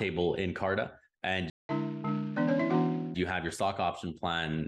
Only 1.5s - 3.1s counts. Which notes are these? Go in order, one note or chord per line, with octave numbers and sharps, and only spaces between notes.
D3 G#3 D4 E4 E5
D3 G#3 D4
E3 B3 D4 D5
C#4 C#5
E4 E5
E3 B3 D4 F#4 F#5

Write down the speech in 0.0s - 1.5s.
table in Carta, and